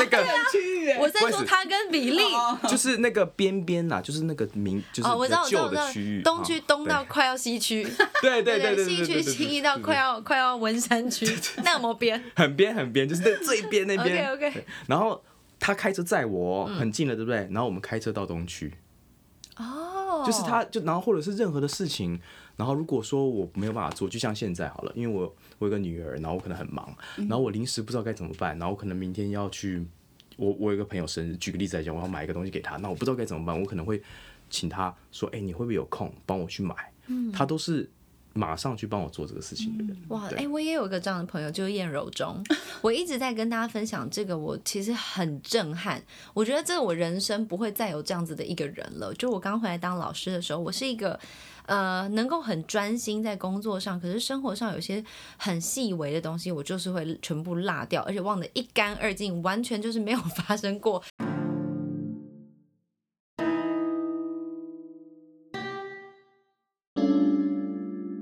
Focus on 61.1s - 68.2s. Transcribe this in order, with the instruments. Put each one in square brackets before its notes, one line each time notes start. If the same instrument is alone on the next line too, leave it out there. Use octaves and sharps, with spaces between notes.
[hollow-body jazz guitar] A2 D3 F3
[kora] E3 D#4
G4
[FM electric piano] G3 A3 C#4 D4 F4